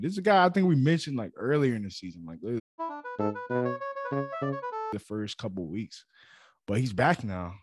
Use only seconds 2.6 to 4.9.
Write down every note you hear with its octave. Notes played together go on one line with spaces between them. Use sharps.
E4
D4
B4
G#2 A4
B4
B2 B4
C#5
C#5
C#5
B4
C#3 C#5
E5
C#3 D5
C#5
B4
A4